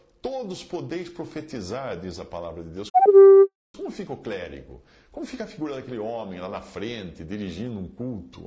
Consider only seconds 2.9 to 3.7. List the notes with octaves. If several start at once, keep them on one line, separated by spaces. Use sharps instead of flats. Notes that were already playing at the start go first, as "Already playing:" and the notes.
F#5
G5
G#4
G4